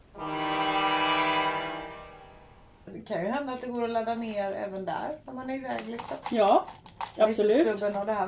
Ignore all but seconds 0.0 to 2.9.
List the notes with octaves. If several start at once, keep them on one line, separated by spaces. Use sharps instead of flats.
D#3 E3 G3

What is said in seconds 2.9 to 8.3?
kan ju hända att det går att ladda ner även där när man är iväg liksom. Ja, absolut. Och det här.